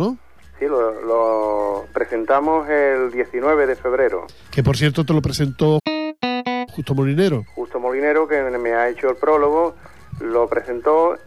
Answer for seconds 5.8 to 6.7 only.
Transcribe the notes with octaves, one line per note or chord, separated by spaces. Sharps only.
D#4
B3
B3